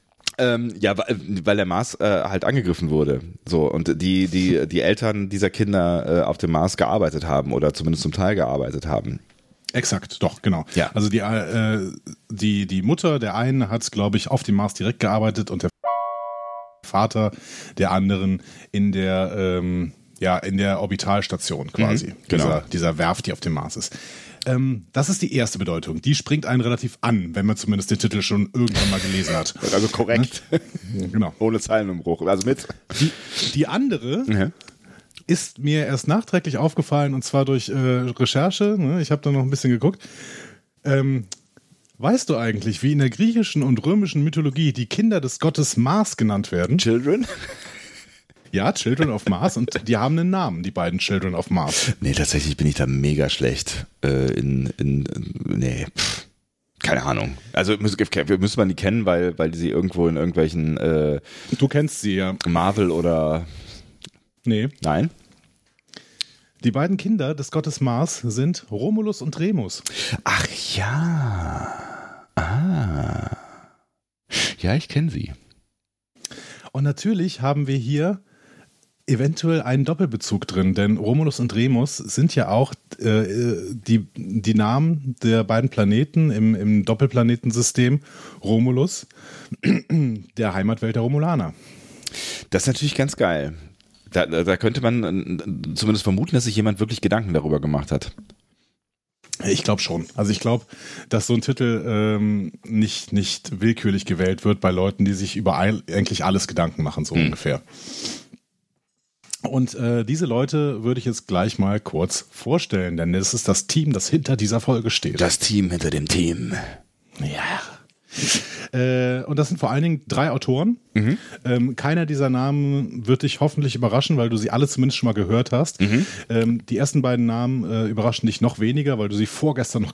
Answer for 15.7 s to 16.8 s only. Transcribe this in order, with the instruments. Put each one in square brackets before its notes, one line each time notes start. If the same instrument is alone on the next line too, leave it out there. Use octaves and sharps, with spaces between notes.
[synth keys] D5 F5 B5 C#6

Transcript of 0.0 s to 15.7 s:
Ähm, ja, wa- weil der Mars äh, halt angegriffen wurde. So, und die, die, die Eltern dieser Kinder äh, auf dem Mars gearbeitet haben oder zumindest zum Teil gearbeitet haben. Exakt, doch, genau. Ja. Also die, äh, die, die Mutter der einen hat, glaube ich, auf dem Mars direkt gearbeitet und der